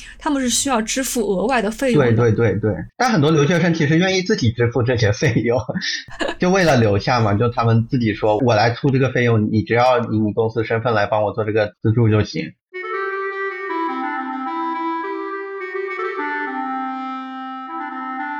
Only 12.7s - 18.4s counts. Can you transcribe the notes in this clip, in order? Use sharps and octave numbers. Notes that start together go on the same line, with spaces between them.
F#4
A4
G4
G4
G4
F#4
E4
C4
D4
C4
C4
E4
E4
G4
G4
F#4
G4
F#4
A4
G4
D4
C4
E4
D4
C4
D4